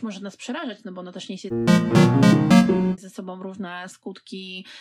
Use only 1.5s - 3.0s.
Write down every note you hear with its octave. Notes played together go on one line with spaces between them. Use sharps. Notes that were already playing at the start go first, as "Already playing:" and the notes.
Already playing: A#2
F3 G#3
A#2
B2 D#3 F#3
C#3
F3 G#3
D#3
F#3 A#3
F#3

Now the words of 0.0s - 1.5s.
może nas przerażać, no bo ono też niesie